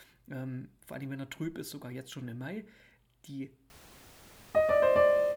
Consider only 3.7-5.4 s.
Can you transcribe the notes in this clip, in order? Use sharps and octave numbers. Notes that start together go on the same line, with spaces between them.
D#5
D5
C5
D5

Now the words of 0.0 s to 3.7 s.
Ähm, vor allem, wenn er trüb ist, sogar jetzt schon im Mai. Die